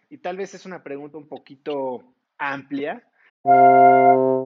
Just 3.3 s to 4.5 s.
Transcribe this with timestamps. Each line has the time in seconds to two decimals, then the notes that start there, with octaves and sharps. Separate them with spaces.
3.46 C3 F5